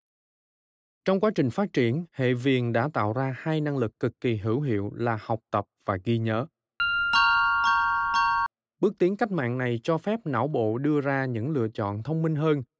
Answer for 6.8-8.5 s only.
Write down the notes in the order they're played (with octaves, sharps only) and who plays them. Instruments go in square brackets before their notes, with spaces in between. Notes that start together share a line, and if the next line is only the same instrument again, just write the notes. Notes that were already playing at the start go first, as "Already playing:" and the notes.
Already playing: [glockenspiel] F6 F7
A#5 C#6 F6 G6 F7
A#5 C#6 G6
A#5 C#6 G6